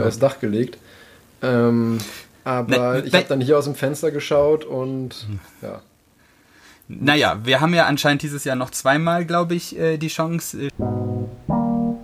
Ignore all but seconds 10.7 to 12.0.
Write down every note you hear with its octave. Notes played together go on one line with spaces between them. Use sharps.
G#2 B2
D#3 G3 G#3 A#3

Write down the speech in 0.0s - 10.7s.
aufs Dach gelegt. Ähm, aber ne, ich habe dann hier aus dem Fenster geschaut und hm. ja. Naja, wir haben ja anscheinend dieses Jahr noch zweimal, glaube ich, äh, die Chance, äh,